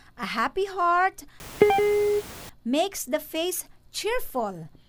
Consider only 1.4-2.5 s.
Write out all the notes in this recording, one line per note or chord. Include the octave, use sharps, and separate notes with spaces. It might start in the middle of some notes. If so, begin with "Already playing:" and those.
G#4
G5
G#4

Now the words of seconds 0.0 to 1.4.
A happy heart